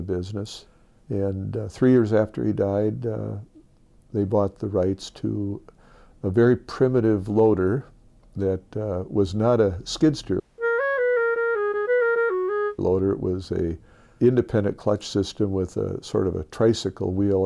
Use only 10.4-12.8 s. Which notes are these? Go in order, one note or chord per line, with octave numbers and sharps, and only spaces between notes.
A#4
C#5
B4
A#4
A#4
G#4
G#4
B4
A#4
A#4
F#4
G#4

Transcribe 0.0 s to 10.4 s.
business. And uh, three years after he died, uh, they bought the rights to a very primitive loader that uh, was not a skid steer